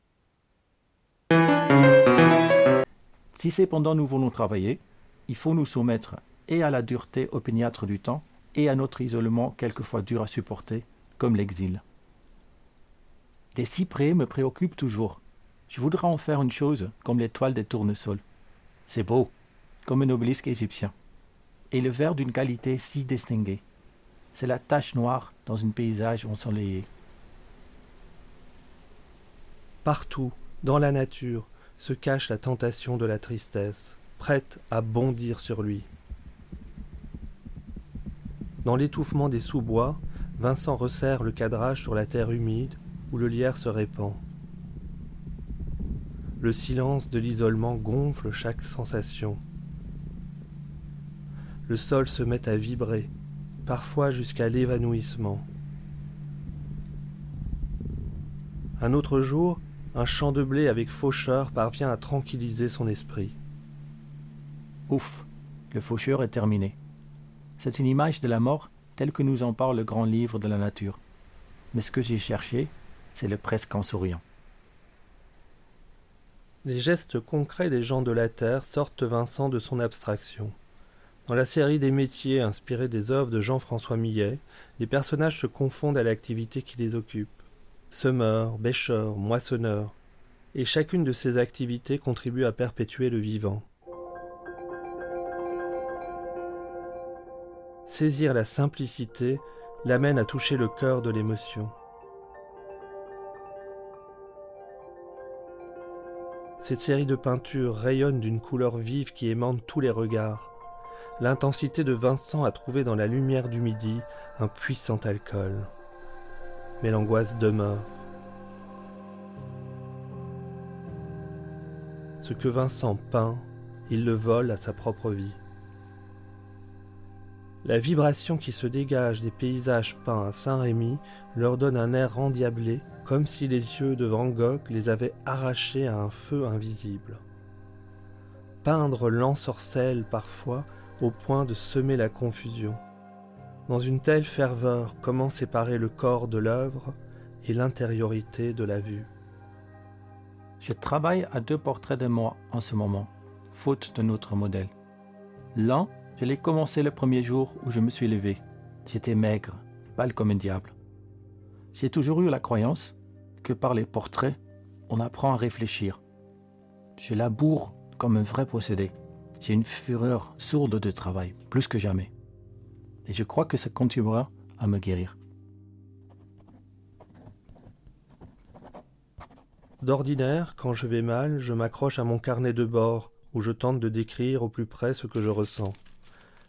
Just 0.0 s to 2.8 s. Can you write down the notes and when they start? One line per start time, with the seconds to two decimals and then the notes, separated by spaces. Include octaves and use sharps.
1.31 E3
1.48 D4
1.70 C#3
1.83 C5
2.06 B2
2.18 E3
2.31 E4
2.50 C#5
2.66 C3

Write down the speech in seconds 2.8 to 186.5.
Si cependant nous voulons travailler, il faut nous soumettre et à la dureté opiniâtre du temps et à notre isolement quelquefois dur à supporter, comme l'exil. Les cyprès me préoccupent toujours. Je voudrais en faire une chose comme l'étoile des tournesols. C'est beau, comme un obélisque égyptien. Et le verre d'une qualité si distinguée. C'est la tache noire dans un paysage ensoleillé. Partout, dans la nature, se cache la tentation de la tristesse, prête à bondir sur lui. Dans l'étouffement des sous-bois, Vincent resserre le cadrage sur la terre humide où le lierre se répand. Le silence de l'isolement gonfle chaque sensation. Le sol se met à vibrer, parfois jusqu'à l'évanouissement. Un autre jour, un champ de blé avec faucheur parvient à tranquilliser son esprit. Ouf, le faucheur est terminé. C'est une image de la mort telle que nous en parle le grand livre de la nature. Mais ce que j'ai cherché, c'est le presque en souriant. Les gestes concrets des gens de la terre sortent Vincent de son abstraction. Dans la série des métiers inspirés des œuvres de Jean-François Millet, les personnages se confondent à l'activité qui les occupe. Semeurs, bêcheurs, moissonneurs, et chacune de ces activités contribue à perpétuer le vivant. Saisir la simplicité l'amène à toucher le cœur de l'émotion. Cette série de peintures rayonne d'une couleur vive qui aimante tous les regards. L'intensité de Vincent a trouvé dans la lumière du midi un puissant alcool. Mais l'angoisse demeure. Ce que Vincent peint, il le vole à sa propre vie. La vibration qui se dégage des paysages peints à Saint-Rémy leur donne un air endiablé, comme si les yeux de Van Gogh les avaient arrachés à un feu invisible. Peindre l'ensorcelle parfois au point de semer la confusion. Dans une telle ferveur, comment séparer le corps de l'œuvre et l'intériorité de la vue? Je travaille à deux portraits de moi en ce moment, faute de notre modèle. L'un je l'ai commencé le premier jour où je me suis levé. J'étais maigre, pâle comme un diable. J'ai toujours eu la croyance que par les portraits, on apprend à réfléchir. Je laboure comme un vrai possédé. J'ai une fureur sourde de travail, plus que jamais. Et je crois que ça continuera à me guérir. D'ordinaire, quand je vais mal, je m'accroche à mon carnet de bord, où je tente de décrire au plus près ce que je ressens